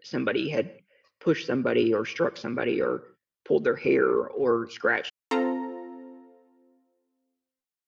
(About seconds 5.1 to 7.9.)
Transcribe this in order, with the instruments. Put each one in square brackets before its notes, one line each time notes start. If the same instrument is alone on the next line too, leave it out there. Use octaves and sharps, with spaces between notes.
[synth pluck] C4 F4 A4 A#5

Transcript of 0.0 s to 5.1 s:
somebody had pushed somebody or struck somebody or pulled their hair or scratched